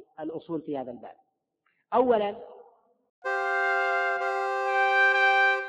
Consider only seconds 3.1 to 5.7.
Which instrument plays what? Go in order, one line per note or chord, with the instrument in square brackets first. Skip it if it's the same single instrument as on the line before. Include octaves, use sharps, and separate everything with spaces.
[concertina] G4 C5 [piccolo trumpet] F5
[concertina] G4 C5
[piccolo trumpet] G5
G5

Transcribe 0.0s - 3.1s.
الأصول في هذا الباب. أولا